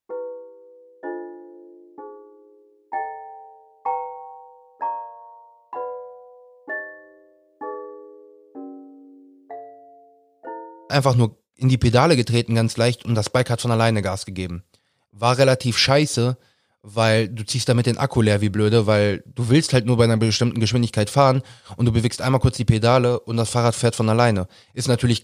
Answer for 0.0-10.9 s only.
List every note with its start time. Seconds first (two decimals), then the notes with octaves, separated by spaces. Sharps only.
0.09 E4 G4 B4
1.03 D4 F4 A4 C5 D#5
1.98 D#4 G#4 C5
2.92 A4 C5 D#5 G5 A#5
3.85 B4 D5 G5 A#5 C#6
4.80 A#4 D5 F5 A#5 C#6
5.73 B4 D5 F#5 B5
6.67 D#4 G4 C5 D#5
7.61 D#4 G#4 B4 D#5
8.55 C#4 F#4 A#4 D5
9.50 A4 D5 F5
10.43 E4 A4 C5 E5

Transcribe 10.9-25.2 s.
einfach nur in die Pedale getreten ganz leicht und das Bike hat von alleine Gas gegeben. War relativ scheiße, weil du ziehst damit den Akku leer wie blöde, weil du willst halt nur bei einer bestimmten Geschwindigkeit fahren und du bewegst einmal kurz die Pedale und das Fahrrad fährt von alleine. Ist natürlich